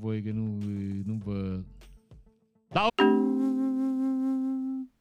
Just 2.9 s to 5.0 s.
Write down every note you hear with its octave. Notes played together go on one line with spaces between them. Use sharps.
A3 C4 D4 G4